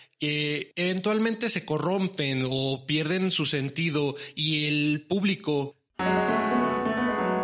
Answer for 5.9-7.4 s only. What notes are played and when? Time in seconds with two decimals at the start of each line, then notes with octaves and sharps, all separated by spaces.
5.99 F#3
6.06 G#3
6.17 G#3
6.28 A3
6.51 B3
6.63 A3
6.85 A3
6.97 B3
7.08 G#3
7.18 F#3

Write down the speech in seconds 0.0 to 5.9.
que eventualmente se corrompen o pierden su sentido y el público